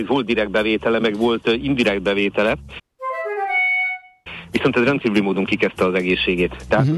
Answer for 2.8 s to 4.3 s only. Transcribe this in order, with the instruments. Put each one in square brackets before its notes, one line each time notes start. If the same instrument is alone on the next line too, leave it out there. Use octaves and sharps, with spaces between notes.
[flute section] C5
E5
G#4
G4
F#5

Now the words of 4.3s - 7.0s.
viszont ez rendkívüli módon kikezdte az egészségét. Tehát uh-huh.